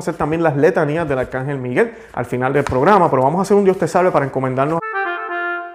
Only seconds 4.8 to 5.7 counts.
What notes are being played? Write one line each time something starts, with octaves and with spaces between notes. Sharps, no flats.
A4
G4
F4
A4
F4